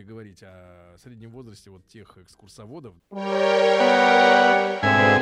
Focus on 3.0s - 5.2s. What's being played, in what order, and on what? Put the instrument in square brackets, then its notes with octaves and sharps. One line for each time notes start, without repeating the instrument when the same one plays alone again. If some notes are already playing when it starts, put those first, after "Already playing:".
[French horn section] G3 [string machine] A#4 C#5 G5
[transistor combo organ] B3 [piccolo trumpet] F#5
[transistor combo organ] G#2 G#5 [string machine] B2 B3 G#4 [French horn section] D3 C4 [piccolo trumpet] E5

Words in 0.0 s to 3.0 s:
говорить о среднем возрасте вот тех экскурсоводов,